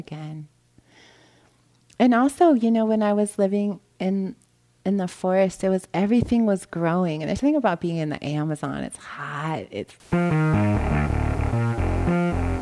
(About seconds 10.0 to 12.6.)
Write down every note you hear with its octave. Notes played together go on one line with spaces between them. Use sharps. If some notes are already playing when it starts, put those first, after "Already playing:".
F3
D#3
G#2
D1
D2
D1
D1
A#2
F1
F3
F1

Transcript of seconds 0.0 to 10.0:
again. And also, you know, when I was living in in the forest, it was everything was growing. And the thing about being in the Amazon, it's hot. It's